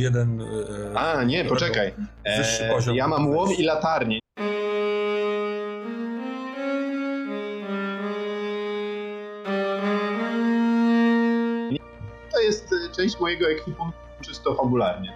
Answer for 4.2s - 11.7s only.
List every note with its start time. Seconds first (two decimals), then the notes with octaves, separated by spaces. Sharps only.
4.38 G#3
5.83 A#3
6.20 C4
6.56 C#4
6.92 C#4
7.29 G#3
7.64 G3
8.01 G#3
9.46 G3
9.82 G#3
10.18 A#3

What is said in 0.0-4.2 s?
jeden... e, A, nie, poczekaj. Wyższy E, poziom. ja mam łom i latarnię.